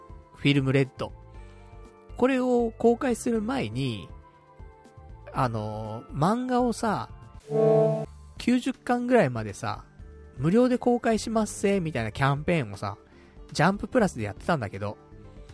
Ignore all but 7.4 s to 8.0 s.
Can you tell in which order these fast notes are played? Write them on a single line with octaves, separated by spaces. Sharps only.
D3 D#3 A3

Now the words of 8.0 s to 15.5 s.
90巻ぐらいまでさ、無料で公開しますせ、みたいなキャンペーンをさ、ジャンププラスでやってたんだけど、